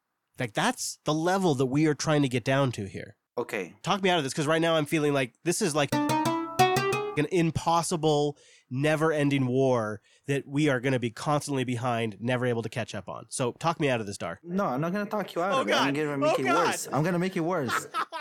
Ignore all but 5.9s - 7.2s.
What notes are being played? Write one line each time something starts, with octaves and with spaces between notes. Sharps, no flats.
D4
D#4
E4
F#4
G4
G#4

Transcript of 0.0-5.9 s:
Like that's the level that we are trying to get down to here. Okay, talk me out of this because right now I'm feeling like this is like